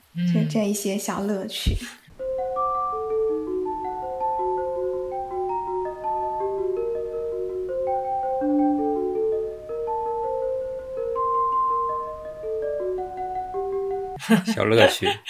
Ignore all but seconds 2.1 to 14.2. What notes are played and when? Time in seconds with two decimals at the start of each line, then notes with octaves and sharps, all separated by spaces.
2.19 C5
2.38 F#5
2.56 D6
2.75 F#5
2.92 A4
3.10 A4
3.29 D#4
3.47 F#4
3.65 A5
3.84 F#5
4.02 C5
4.21 A5
4.39 F#4
4.58 C5
4.76 F#4
4.93 F#4
5.12 G5
5.31 F#4
5.49 A#5
5.67 F#4
5.85 D#5
6.04 A5
6.22 D#5
6.40 G4
6.58 F#4
6.77 A#4
6.95 D#5
7.14 A#4
7.32 F#4
7.49 F#4
7.69 C5
7.87 G5
8.05 G5
8.23 C5
8.41 D4
8.59 G5
8.79 A4
8.96 F#4
9.15 A4
9.32 D#5
9.51 D#5
9.69 A#4
9.87 A5
10.06 A#4
10.24 C5
10.42 C5
10.61 C5
10.79 C5
10.97 A#4
11.16 C6
11.35 C6
11.52 C6
11.70 A#4
11.89 D#5
12.07 D#5
12.25 D#5
12.43 A4
12.62 D5
12.80 F#4
12.98 F#5
13.17 F#5
13.35 F#5
13.54 G4
13.72 G4
13.91 F#5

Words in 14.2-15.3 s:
小乐趣。